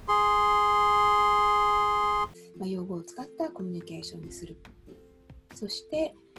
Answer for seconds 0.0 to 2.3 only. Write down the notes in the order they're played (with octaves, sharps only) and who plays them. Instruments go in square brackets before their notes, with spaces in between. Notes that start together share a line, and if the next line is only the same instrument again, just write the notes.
[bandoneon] G#4 C6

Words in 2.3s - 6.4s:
ま用語を使ったコミュニケーションにする。そして